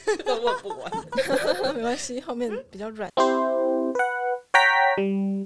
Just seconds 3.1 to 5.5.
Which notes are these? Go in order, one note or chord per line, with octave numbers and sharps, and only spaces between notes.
C4 E4 G4 C5
B4 F#5
C#5 F#5 G5 A#5 B6
G3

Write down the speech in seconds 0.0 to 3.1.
都问不完，没关系，后面比较软。